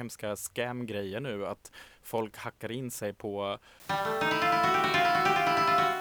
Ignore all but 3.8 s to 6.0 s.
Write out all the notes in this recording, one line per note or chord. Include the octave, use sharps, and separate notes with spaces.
G3
A3
D#4
E4
F4
E4
F#4
G4
F#4
F4
E4
F#4
G4
F4
E4
E4
F4
F#4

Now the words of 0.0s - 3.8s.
hemska scam-grejer nu att folk hackar in sig på